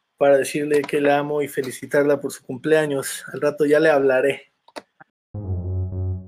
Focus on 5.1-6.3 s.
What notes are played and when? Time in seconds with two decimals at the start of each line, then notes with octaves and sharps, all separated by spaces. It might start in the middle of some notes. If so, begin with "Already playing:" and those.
5.34 G#2
5.44 F#2
5.53 F2
5.64 F#2
5.92 F#2